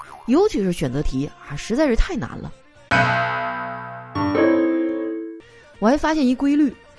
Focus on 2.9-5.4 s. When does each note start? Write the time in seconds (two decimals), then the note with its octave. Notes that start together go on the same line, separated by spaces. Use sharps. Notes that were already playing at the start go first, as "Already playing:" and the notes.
2.91 B1 B5 F#6 G6 C#7 D#7
4.15 G2 C#6
4.35 C4 D#4 E4 A4 C#5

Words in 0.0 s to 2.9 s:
尤其是选择题啊实在是太难了。